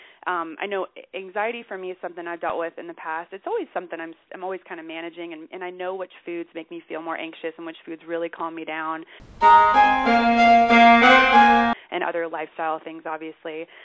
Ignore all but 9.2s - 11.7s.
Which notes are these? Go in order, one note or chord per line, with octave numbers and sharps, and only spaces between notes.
G#3 A#5
C4 G#5
A#3 F5
F5
A#3 F5
C4 F#5
A#3 G#5